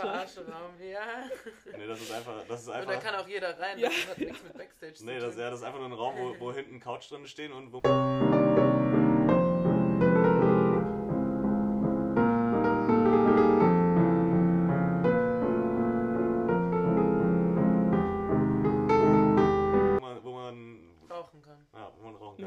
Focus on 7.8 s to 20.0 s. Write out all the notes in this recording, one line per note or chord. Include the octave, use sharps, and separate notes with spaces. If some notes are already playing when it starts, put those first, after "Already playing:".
C3 C#5
D#3 G3 A#3 D4
D5
C3 C#5
D#3 G3 A#3 D4
F2 C5
C3 E3 G#3 C#4
F2 B4
A4
A#4
C3 E3 G#3 C#4 G4
G#4
C#2
C#3 E3 G#3 C4
C#2
C#3 E3 G#3 C4
A#2 A#4
G3 A#3 D#4
A#4
A#2 A4
G4
G#4
G3 A#3 D#4 G4
G#4
F2 A4
C#3 E3
F2
C#3 E3
A#2 B4
F#3 A3 C#4 F4
A#2
F#3 A3 C#4 F4
F2 A#4
A4
C#3 E3 G#3 C4
G#4
F2
C#3 E3 G#3 C4
E2 G4
C3 D#3 G#3
E2 G#4
A4
C3 D#3 G#3
A4
E2 G4
B2 G3 B3